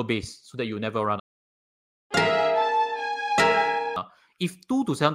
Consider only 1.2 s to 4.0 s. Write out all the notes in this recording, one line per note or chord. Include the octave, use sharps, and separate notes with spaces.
G#4 A#4 E5 F5
A5
G#5
A#4 E5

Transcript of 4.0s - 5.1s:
out. If two to seven